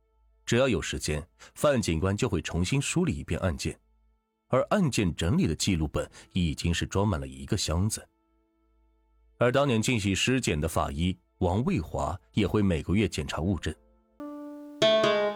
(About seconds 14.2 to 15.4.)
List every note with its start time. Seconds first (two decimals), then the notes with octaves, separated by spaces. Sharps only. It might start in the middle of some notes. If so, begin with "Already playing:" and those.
Already playing: D4
14.82 A3
15.04 G#3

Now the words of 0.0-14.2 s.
只要有时间，范警官就会重新梳理一遍案件，而案件整理的记录本已经是装满了一个箱子。而当年进行尸检的法医王卫华也会每个月检查物证。